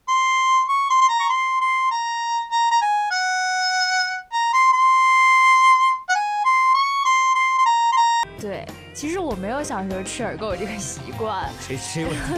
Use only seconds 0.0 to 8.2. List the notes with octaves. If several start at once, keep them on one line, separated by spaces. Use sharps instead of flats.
C6
C#6
C6
C6
A#5
C#6
C6
C6
A#5
A#5
A#5
G#5
F#5
A#5
C6
C6
F#5
G#5
C6
C#6
C6
C6
C6
A#5
C6
A#5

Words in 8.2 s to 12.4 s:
对，其实我没有小时候吃耳垢这个习惯，谁谁有